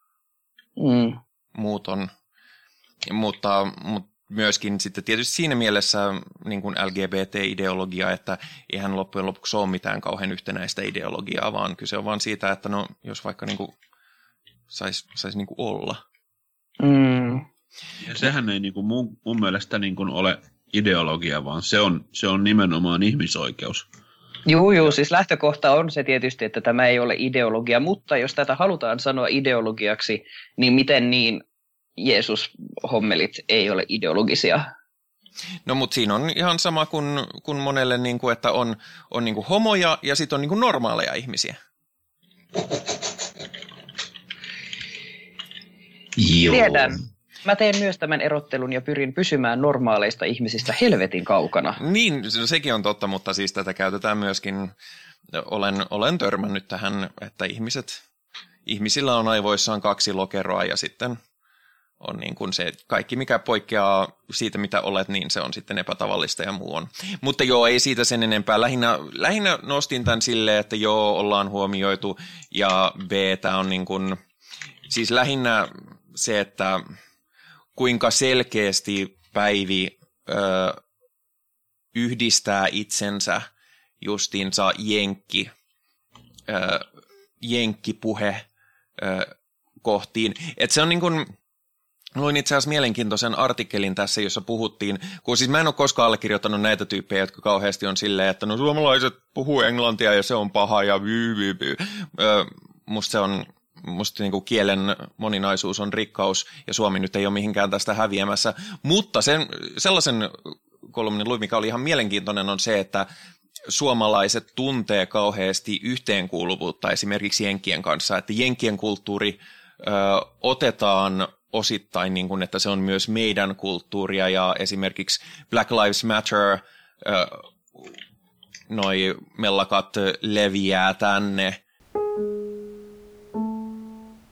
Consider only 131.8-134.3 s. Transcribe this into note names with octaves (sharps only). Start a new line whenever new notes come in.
G#4
G#3
A3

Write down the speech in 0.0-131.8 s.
Mm. Muut on, mutta, mutta myöskin sitten tietysti siinä mielessä niin kuin LGBT-ideologia, että eihän loppujen lopuksi ole mitään kauhean yhtenäistä ideologiaa, vaan kyse on vaan siitä, että no, jos vaikka niin kuin saisi sais niin kuin olla. Mm. Ja sehän ei niinku mun, mun mielestä niinku ole ideologia, vaan se on, se on nimenomaan ihmisoikeus. Joo, joo, siis lähtökohta on se tietysti, että tämä ei ole ideologia, mutta jos tätä halutaan sanoa ideologiaksi, niin miten niin Jeesus-hommelit ei ole ideologisia? No mutta siinä on ihan sama kuin, kuin monelle, niin kuin, että on, on niin kuin homoja ja sitten on niin kuin normaaleja ihmisiä. Joo. Tiedän. Mä teen myös tämän erottelun ja pyrin pysymään normaaleista ihmisistä helvetin kaukana. Niin, se- sekin on totta, mutta siis tätä käytetään myöskin, olen, olen törmännyt tähän, että ihmiset, ihmisillä on aivoissaan kaksi lokeroa ja sitten on niin kuin se, kaikki mikä poikkeaa siitä mitä olet, niin se on sitten epätavallista ja muu on. Mutta joo, ei siitä sen enempää. Lähinnä, lähinnä nostin tämän silleen, että joo, ollaan huomioitu ja B, tämä on niin kuin, siis lähinnä se, että kuinka selkeästi Päivi ö, yhdistää itsensä justiinsa jenkki, ö, jenkkipuhe ö, kohtiin. Et se on niin kuin, luin itse asiassa mielenkiintoisen artikkelin tässä, jossa puhuttiin, kun siis mä en ole koskaan allekirjoittanut näitä tyyppejä, jotka kauheasti on silleen, että no suomalaiset puhuu englantia ja se on paha ja vyy, vyy, vyy. Ö, musta se on musta niin kuin kielen moninaisuus on rikkaus ja Suomi nyt ei ole mihinkään tästä häviämässä. Mutta sen, sellaisen kolumnin luin, mikä oli ihan mielenkiintoinen, on se, että suomalaiset tuntee kauheasti yhteenkuuluvuutta esimerkiksi Jenkien kanssa, että Jenkien kulttuuri ö, otetaan osittain, niin kuin, että se on myös meidän kulttuuria ja esimerkiksi Black Lives Matter, ö, noi mellakat leviää tänne,